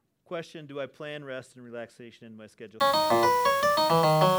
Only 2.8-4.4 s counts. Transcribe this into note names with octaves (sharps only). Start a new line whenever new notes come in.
C#4
D#4
A#2
B4
C#5
D5
D#4
E3
D#3
F#3